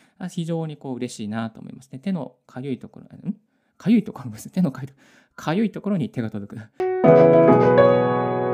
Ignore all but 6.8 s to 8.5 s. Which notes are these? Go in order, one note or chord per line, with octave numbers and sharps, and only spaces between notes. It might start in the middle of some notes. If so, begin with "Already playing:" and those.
Already playing: F#4
C#3 E3 B3 E4
E4
E4
B2 F#3 B3 G#4
B4
C#5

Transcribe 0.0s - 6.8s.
非常にこう嬉しいなと思いますね。手のかゆいところ、ん？かゆいところです。手のかゆいかゆいところに手が届く。